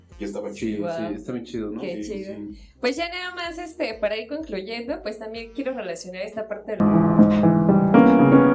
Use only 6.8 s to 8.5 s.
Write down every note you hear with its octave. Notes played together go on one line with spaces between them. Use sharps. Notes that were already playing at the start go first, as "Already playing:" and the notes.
Already playing: A1 G#2 F3
E3
G#2
E3
G3
A#3 B3 C#4
C#3
B3 C#4